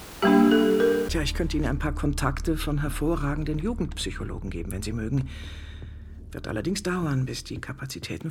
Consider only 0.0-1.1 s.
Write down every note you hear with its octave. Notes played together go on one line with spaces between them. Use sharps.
G3 A#3 D4 G4
A4
A#4